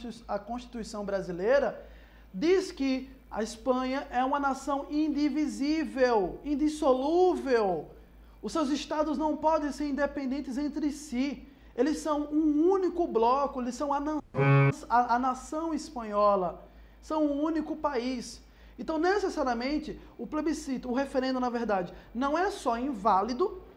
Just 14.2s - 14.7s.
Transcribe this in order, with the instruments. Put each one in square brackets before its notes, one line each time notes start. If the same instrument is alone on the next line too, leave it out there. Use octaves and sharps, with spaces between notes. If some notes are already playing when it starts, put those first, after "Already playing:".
[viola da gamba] C#3